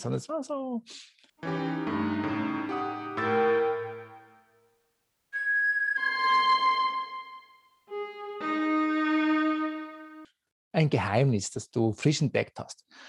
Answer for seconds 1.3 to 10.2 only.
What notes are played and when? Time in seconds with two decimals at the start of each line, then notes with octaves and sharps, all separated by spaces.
1.43 E3 C#4 D#4 G4
1.87 G2 A3
2.24 A2 C#3
2.69 G4 F#5 D#6
3.17 A2 A#4 G5 E6 A6
5.33 G#6
6.00 C6
7.89 G#4
8.41 D#4